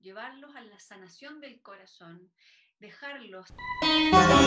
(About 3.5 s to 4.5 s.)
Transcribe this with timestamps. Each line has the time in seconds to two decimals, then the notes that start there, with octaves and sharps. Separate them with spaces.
3.58 B5
3.82 D#4
4.12 E2 F3 G3 F#4
4.29 C3 C#4 E4